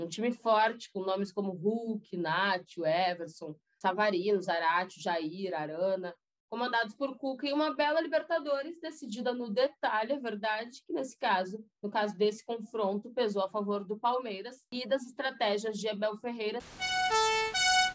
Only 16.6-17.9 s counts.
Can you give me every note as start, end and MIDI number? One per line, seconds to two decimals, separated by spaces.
16.80 17.07 78
17.10 17.49 69
17.55 17.87 78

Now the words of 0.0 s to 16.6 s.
Um time forte, com nomes como Hulk, Nacho, Everson, Savarino, Zarate, Jair, Arana, comandados por Cuca e uma bela Libertadores decidida no detalhe, é verdade, que nesse caso, no caso desse confronto, pesou a favor do Palmeiras e das estratégias de Abel Ferreira